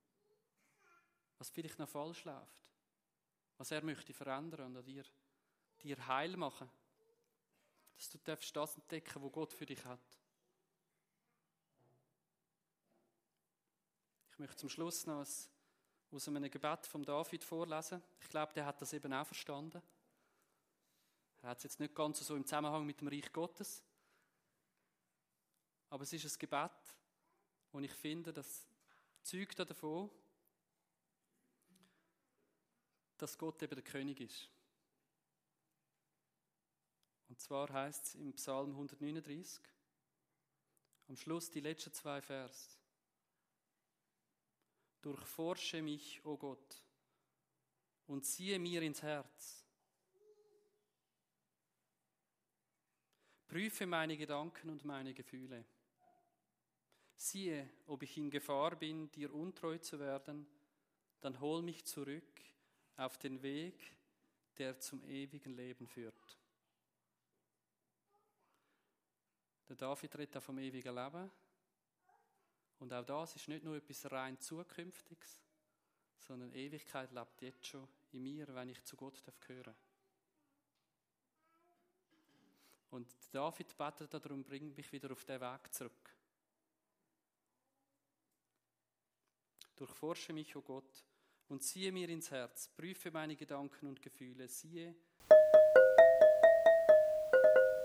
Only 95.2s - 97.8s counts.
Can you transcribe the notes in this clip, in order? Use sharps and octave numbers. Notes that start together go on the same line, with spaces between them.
D#5
D#5
C5
E5
D#5
E5
E5
D#5
C5
D#5
C5